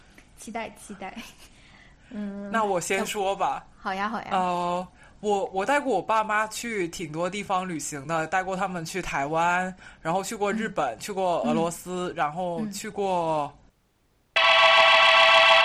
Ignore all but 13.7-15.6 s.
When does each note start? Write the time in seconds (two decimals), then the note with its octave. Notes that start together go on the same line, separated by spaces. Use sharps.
14.36 E5 G5 A5 B5 C#6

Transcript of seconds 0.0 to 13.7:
期待期待。嗯，那我先说吧。好呀，好呀。哦。我我带过我爸妈去挺多地方旅行的，带过他们去台湾，然后去过日本，去过俄罗斯，然后去过